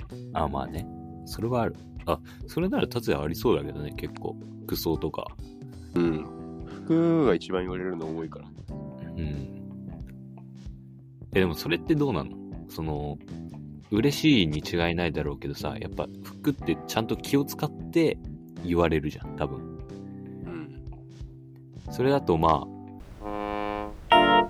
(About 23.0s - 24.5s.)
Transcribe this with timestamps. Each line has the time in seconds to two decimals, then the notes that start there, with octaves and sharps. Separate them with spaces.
23.22 G#2
24.12 G2 A#2 D3 F4 A#4 E5 F5 A#5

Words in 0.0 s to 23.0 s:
あ、まあね。それはある。あ、それなら達也ありそうだけどね、結構。服装とか。うん。服が一番言われるの多いから。うん。え、でもそれってどうなの？その、嬉しいに違いないだろうけどさ、やっぱ服ってちゃんと気を使って言われるじゃん、多分。うん。それだとま